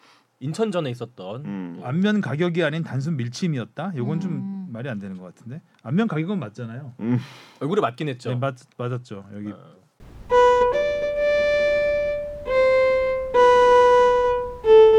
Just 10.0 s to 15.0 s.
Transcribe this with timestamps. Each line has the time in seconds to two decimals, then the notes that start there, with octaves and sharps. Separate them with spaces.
10.31 B4
10.74 D5
11.18 D5
12.48 C5
13.35 B4
14.65 A4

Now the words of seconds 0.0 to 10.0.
인천전에 있었던 음. 또 안면 가격이 아닌 단순 밀침이었다. 이건 좀 음. 말이 안 되는 것 같은데 안면 가격은 맞잖아요. 음. 얼굴에 맞긴 했죠. 네, 맞 맞았죠. 여기 어.